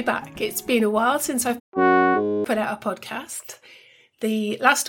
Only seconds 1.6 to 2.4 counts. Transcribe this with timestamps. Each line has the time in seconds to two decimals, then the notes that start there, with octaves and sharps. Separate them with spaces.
1.76 F#2 F#4
2.15 G#2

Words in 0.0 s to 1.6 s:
back. It's been a while since I've